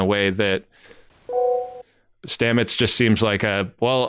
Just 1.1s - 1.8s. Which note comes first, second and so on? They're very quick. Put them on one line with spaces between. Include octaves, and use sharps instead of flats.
B4 F#5 C5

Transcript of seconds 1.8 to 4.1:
Stamets just seems like a well,